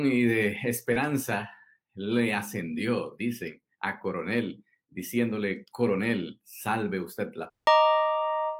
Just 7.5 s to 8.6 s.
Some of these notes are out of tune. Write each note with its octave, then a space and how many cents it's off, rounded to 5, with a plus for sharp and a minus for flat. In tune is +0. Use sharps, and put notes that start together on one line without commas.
D#5 +0 A#5 +0 D6 +0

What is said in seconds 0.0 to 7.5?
y de esperanza le ascendió, dicen, a coronel, diciéndole, coronel, salve usted la